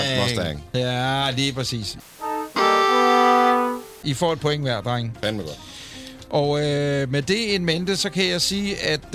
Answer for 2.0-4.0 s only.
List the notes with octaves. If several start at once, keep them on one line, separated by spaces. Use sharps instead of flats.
D#4 A4
G3 G#3 A#3 G4 A4
B3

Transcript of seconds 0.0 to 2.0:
Mustang. Ja, lige præcis.